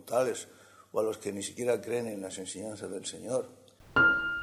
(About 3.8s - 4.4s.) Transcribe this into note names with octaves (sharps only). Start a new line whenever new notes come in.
F6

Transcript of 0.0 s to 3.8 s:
tales o a los que ni siquiera creen en las enseñanzas del Señor,